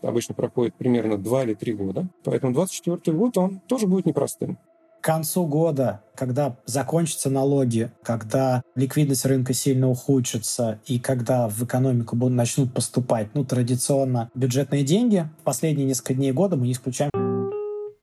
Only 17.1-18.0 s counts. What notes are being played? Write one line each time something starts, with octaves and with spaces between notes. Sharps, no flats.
A2 F#3 B3 G4
G#4